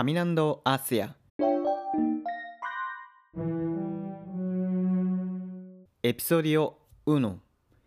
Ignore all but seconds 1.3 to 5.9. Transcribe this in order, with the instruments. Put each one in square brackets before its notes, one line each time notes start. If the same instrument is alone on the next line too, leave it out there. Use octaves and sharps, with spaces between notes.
[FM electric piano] D4 F4 C#5 E5 G5
D5 G5
A#3 D#4
F5 A#6
B5 C6 D6 F#6 G6 A#6
[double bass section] E3
G3
F#3